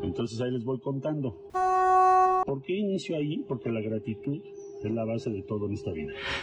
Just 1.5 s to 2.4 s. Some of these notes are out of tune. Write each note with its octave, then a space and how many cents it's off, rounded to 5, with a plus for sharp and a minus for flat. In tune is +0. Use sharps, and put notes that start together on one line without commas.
F#4 +10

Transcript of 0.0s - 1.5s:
Entonces ahí les voy contando.